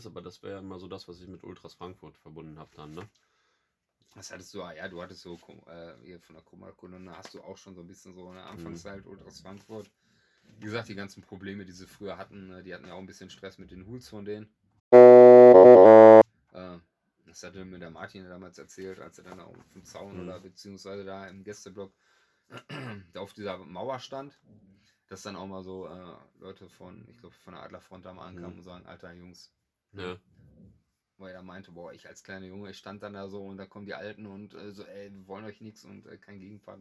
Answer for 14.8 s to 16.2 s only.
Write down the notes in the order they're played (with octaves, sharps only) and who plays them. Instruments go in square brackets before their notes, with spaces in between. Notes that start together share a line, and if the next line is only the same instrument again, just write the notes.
[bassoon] B2
F#2
B2
F#2
A2